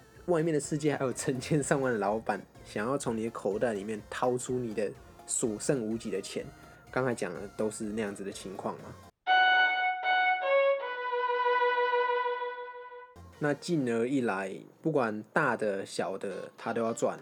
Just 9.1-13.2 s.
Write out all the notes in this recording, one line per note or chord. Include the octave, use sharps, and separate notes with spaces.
F#5
F#5
C#5
B4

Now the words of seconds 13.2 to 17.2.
那进而一来，不管大的小的，他都要赚。